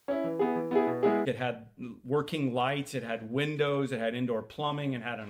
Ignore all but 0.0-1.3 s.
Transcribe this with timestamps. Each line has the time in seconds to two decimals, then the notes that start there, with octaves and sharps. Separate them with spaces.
0.08 C#4 E4
0.24 E3
0.39 B3 E4 G#4
0.55 E3
0.71 B3 E4 G#4
0.87 B2
1.03 G#3 B3 E4 G#4